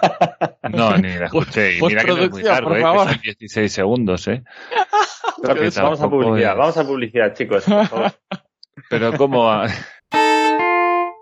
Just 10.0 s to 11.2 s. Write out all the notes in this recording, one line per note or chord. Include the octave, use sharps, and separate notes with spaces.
D#4 A4
F4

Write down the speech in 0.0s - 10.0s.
No, ni la escuché. Y mira que no es muy largo, eh, que son 16 segundos, ¿eh? Vamos a publicidad, es- vamos a publicidad, chicos. por favor. Pero ¿cómo?